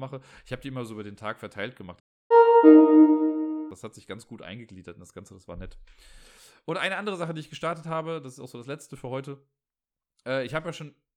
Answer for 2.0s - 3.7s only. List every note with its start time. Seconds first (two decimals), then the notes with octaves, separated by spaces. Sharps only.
2.30 A#4
2.63 D#4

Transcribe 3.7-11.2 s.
Das hat sich ganz gut eingegliedert und das Ganze, das war nett. Und eine andere Sache, die ich gestartet habe, das ist auch so das letzte für heute. Äh, ich habe ja schon